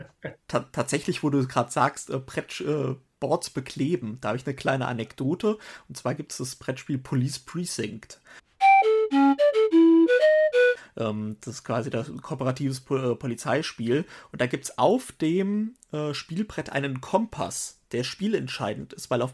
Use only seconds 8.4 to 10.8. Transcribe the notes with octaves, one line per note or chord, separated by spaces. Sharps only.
G5
A4
C#4
D5
A4
E4
B4
D#5
B4